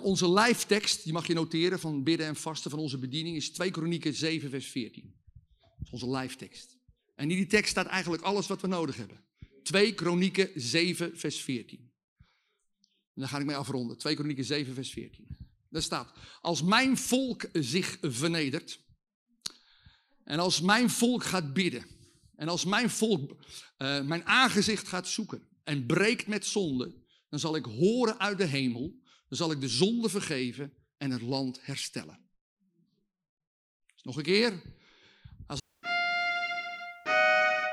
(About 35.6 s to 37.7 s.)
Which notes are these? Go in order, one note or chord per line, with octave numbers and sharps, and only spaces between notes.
F5
D#5 F#5